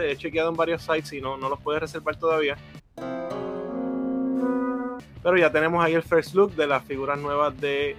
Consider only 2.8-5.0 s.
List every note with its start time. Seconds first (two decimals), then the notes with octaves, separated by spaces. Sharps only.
2.97 F3 C4 E4
3.30 F2 F#3 G#4
3.68 A#3 C4
4.36 B3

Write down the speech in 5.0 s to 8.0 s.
Pero ya tenemos ahí el first look de las figuras nuevas de.